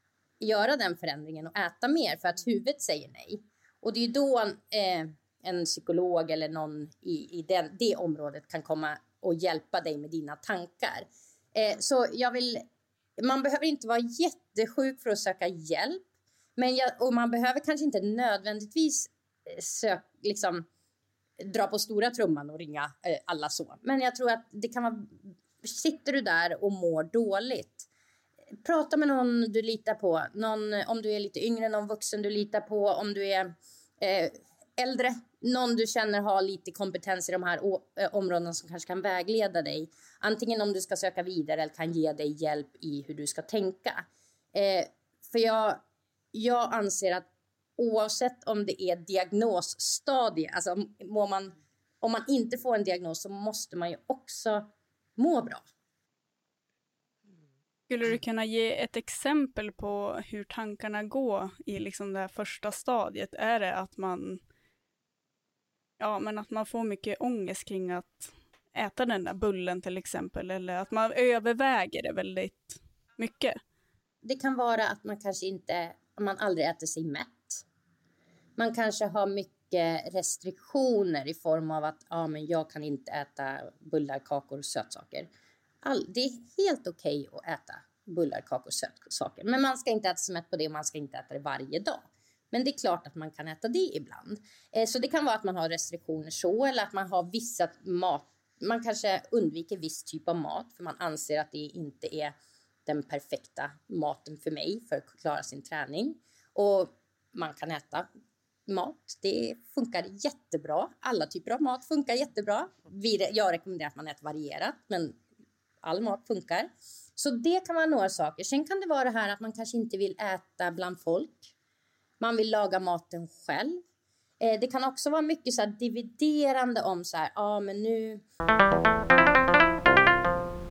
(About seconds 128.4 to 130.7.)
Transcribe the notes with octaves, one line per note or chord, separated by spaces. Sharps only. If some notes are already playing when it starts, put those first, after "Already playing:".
Already playing: E3
A3
G3
E2
A3
F3 C4
E4
D4
C4
F3
D4
E4
C2 F4
G4
F4
F3